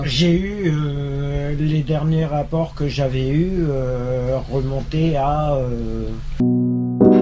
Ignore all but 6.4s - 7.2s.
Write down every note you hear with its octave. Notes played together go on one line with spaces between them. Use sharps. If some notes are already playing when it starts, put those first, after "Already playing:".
Already playing: B2 F#3 B3
G3 B3 D#4 F#4